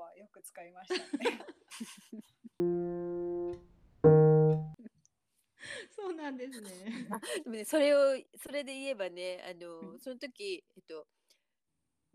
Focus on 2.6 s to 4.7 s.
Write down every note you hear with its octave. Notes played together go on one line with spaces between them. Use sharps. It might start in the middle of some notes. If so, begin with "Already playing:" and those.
Already playing: F3
D#3